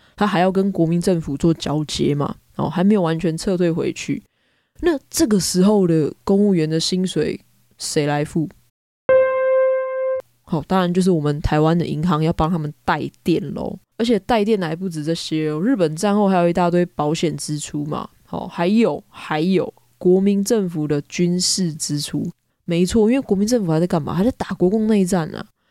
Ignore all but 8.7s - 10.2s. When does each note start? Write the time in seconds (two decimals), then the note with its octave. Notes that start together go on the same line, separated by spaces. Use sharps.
9.09 C5